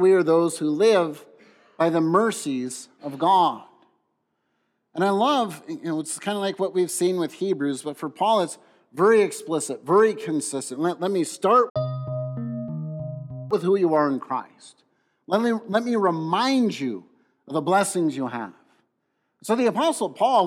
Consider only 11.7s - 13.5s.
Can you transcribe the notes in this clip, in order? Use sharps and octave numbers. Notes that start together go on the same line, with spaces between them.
C3 D#5
C3
A#3
D#3
C3
C3